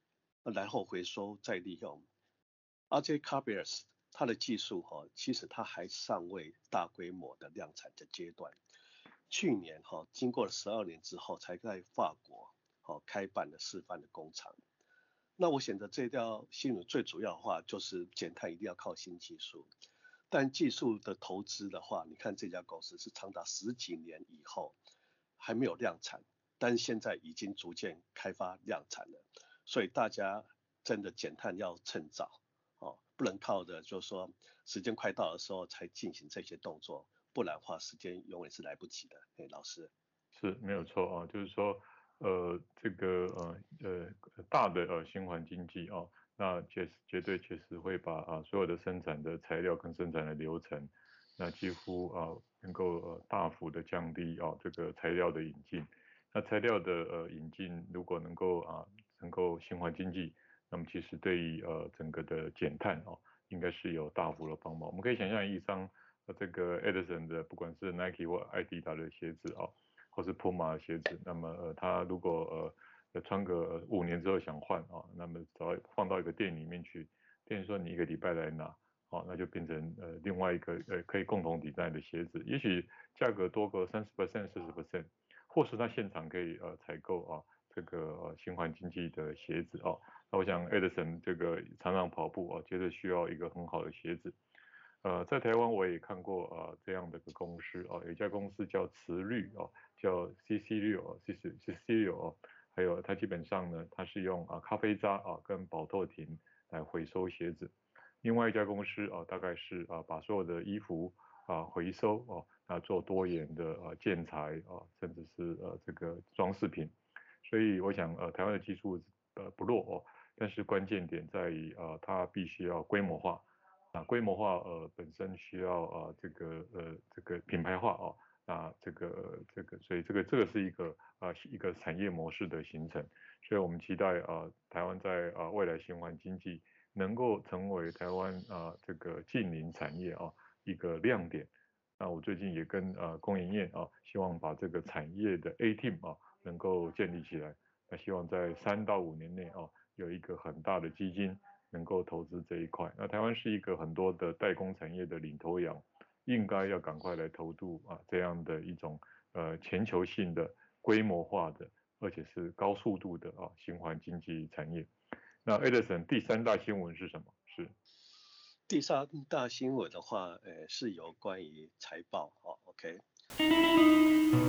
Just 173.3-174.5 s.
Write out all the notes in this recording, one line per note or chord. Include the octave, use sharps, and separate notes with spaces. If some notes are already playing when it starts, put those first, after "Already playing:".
D#4
E4
E4
D#4
B2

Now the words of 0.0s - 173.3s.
然后回收再利用。而且 Carbios 它的技术哈，其实它还尚未大规模的量产的阶段。去年哈，经过了十二年之后，才在法国好开办了示范的工厂。那我选择这条新闻最主要的话，就是减碳一定要靠新技术。但技术的投资的话，你看这家公司是长达十几年以后还没有量产，但是现在已经逐渐开发量产了。所以大家真的减碳要趁早哦，不能靠着就是说时间快到的时候才进行这些动作，不然的话时间永远是来不及的。哎，老师是没有错啊，就是说呃这个呃呃大的呃循环经济哦。那确实绝对确实会把啊所有的生产的材料跟生产的流程，那几乎啊能够大幅的降低啊这个材料的引进。那材料的呃引进如果能够啊能够循环经济，那么其实对于呃整个的减碳哦应该是有大幅的帮忙。我们可以想象一双 呃这个 Edison 的不管是 Nike 或爱迪达的鞋子啊，或是 Puma 的鞋子，那么呃它如果呃 穿个五年之后想换啊，那么只要放到一个店里面去，店员说你一个礼拜来拿，哦，那就变成呃另外一个呃可以共同抵赖的鞋子，也许价格多个三十 percent、四十 percent，或是他现场可以呃采购啊这个呃循环经济的鞋子啊。那我想 Edison 这个常常跑步啊，觉得需要一个很好的鞋子。呃，在台湾我也看过啊这样的一个公司啊，有一家公司叫慈绿哦，叫 CC 六啊，CC CC 六哦。还有它基本上呢，它是用啊咖啡渣啊跟宝特瓶来回收鞋子。另外一家公司啊，大概是啊把所有的衣服啊回收哦，那做多元的啊建材啊，甚至是呃这个装饰品。所以我想呃台湾的技术呃不弱哦，但是关键点在于啊它必须要规模化，啊，规模化呃本身需要啊这个呃这个品牌化哦，啊啊这个这个所以这个这个是一个啊一个产业模式的形成，所以我们期待啊台湾在啊未来循环经济能够成为台湾啊这个近邻产业啊一个亮点。那我最近也跟啊工研院啊希望把这个产业的 A team 啊能够建立起来，那希望在三到五年内啊有一个很大的基金。能够投资这一块，那台湾是一个很多的代工产业的领头羊，应该要赶快来投入啊这样的一种呃全球性的规模化的，而且是高速度的啊循环经济产业。那 Edison 第三大新闻是什么？是 第三大新闻的话，呃是有关于财报哈，OK，